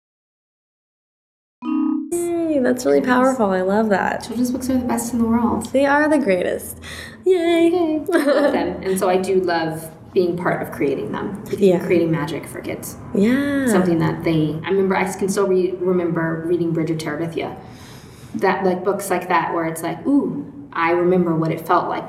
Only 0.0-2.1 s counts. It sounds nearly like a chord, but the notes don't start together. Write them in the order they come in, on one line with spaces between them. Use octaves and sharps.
B3 D#4 C#4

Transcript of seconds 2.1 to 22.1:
Yay, that's really powerful. I love that. Children's books are the best in the world. They are the greatest. Yay. Yay. I love them. And so I do love being part of creating them. Yeah. Creating magic for kids. Yeah. Something that they, I remember, I can still re- remember reading Bridge of Terabithia. That, like, books like that where it's like, ooh, I remember what it felt like